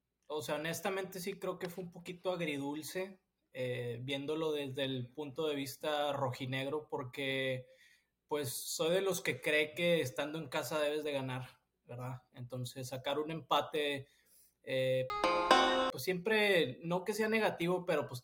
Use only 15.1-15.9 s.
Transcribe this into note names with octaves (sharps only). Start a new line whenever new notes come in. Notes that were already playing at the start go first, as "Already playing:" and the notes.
Already playing: G#4
F3
C4 F#4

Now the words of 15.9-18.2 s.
pues siempre, no que sea negativo, pero pues